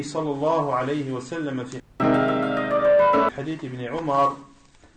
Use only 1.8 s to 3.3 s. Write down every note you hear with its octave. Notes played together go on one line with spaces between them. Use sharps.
C3 D#3 G#3 C4 D#4 E5
F5
E5
F5
D#5
D5
C5
B4
A3 C#4 E5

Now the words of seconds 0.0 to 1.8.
صلى الله عليه وسلم في